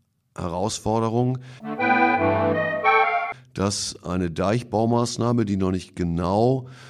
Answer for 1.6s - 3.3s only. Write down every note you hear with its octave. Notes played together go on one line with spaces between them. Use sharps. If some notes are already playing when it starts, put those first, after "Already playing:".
D3 A3
A2 B3 B4 G5
G2 E3 A3
D#5
A4 G5 C#6
F5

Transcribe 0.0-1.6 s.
Herausforderung,